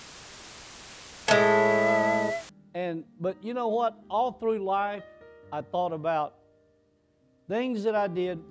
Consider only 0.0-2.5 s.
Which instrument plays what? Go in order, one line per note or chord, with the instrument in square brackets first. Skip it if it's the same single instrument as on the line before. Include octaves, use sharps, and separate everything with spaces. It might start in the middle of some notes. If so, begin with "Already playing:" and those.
[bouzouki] A2 G#3 [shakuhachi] E5